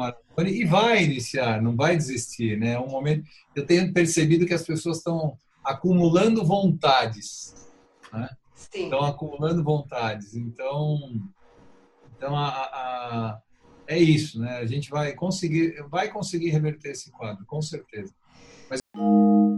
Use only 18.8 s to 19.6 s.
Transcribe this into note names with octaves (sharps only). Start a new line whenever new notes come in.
G#3 D#4 A#4 F5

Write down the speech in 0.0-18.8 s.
maratona e vai iniciar, não vai desistir, né? É um momento. Eu tenho percebido que as pessoas estão acumulando vontades. Né? Estão acumulando vontades. Então, então a, a, é isso, né? A gente vai conseguir, vai conseguir reverter esse quadro, com certeza. Mas